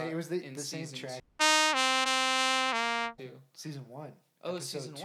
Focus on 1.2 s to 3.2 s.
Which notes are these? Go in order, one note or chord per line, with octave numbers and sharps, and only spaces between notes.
D#4
C4
C4
A#3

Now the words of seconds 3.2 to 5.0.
two. Season one. Oh, season two.